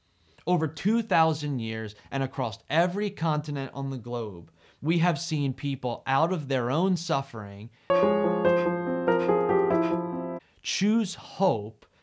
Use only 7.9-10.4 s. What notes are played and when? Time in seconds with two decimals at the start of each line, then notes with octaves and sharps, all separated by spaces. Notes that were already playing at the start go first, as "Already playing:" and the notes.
Already playing: F3 C#5
8.03 G#3
8.24 F3
8.45 F3 C5
8.65 F3
8.87 C4
9.07 F3 A#4
9.28 F3 G#4
9.49 F3 G4
9.70 F3 E4
9.91 F3
10.12 C4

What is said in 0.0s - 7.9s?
Over 2,000 years and across every continent on the globe, we have seen people out of their own suffering